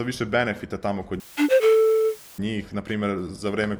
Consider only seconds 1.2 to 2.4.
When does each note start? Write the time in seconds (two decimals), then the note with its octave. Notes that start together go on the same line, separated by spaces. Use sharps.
1.38 D4
1.50 C5
1.61 A4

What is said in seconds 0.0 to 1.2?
više benefita tamo kod